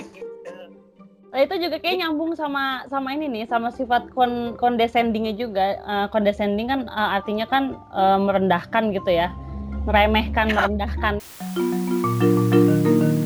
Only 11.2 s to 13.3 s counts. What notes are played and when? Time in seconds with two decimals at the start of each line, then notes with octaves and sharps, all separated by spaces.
11.40 F#3
11.56 B3 F4
11.72 F#3
11.88 B3 F4
12.04 A#2
12.21 F#3 D4 F4 A#4
12.37 A#2
12.52 F#3 D4 F4 A#4
12.68 D#3
12.85 A#3 D#4 A#4
13.01 D#3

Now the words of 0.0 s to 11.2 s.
Gitu. Nah, itu juga kayak nyambung sama sama ini nih sama sifat kon condescendingnya juga. Uh, condescending kan uh, artinya kan uh, merendahkan gitu ya. Meremehkan merendahkan.